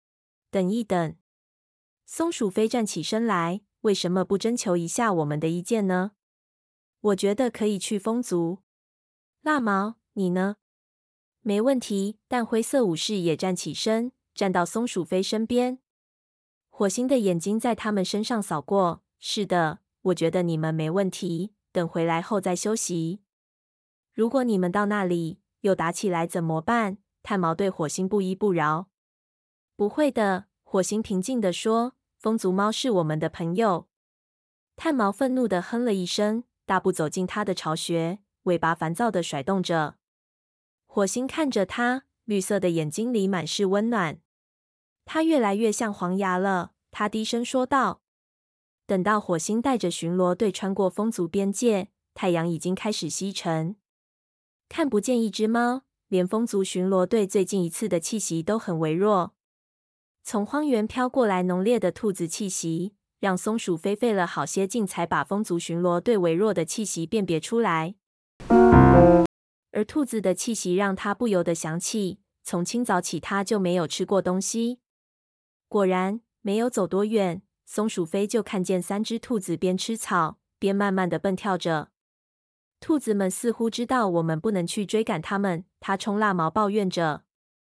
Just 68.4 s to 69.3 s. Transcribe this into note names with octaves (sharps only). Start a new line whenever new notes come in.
A#3 F#4
C2 F4
F3 E4